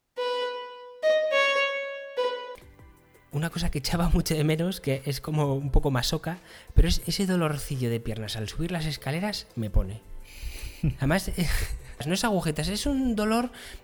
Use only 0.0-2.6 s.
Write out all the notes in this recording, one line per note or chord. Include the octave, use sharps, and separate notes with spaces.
B4
D#5
C#5
B4